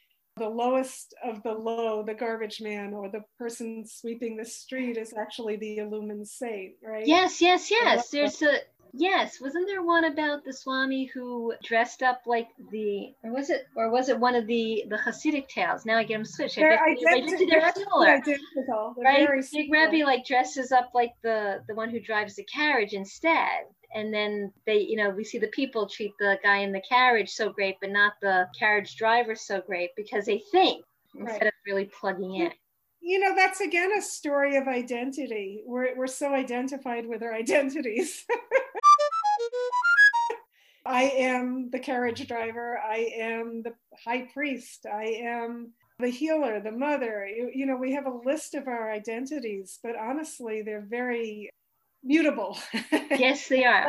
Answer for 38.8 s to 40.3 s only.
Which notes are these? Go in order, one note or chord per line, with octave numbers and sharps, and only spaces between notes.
D6
D5
E6
G#5
A#4
B4
B5
F6
G#6
A#5